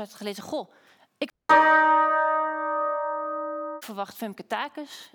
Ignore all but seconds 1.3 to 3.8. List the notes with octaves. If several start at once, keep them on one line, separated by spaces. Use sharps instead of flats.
D#4 D5